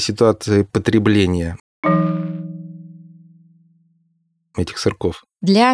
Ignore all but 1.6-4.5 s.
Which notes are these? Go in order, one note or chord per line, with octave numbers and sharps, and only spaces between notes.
E3 F#3 D#4